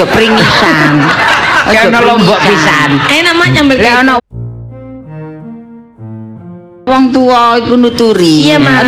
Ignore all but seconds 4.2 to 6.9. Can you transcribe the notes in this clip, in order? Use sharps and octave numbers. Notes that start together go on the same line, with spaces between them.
A#1
C4
D#3
A#3
A2
F3